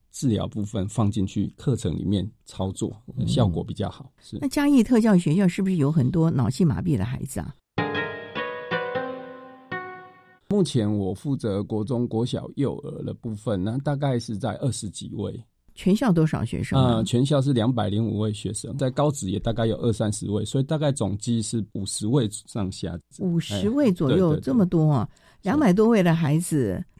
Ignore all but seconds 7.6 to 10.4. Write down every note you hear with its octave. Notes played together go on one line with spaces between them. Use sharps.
D3 G#3 G#4 A#4 F5
A#4 D#5 E5 G#5
B4 C#5 D#5
F#4 B4 C5 D5
C4
F#4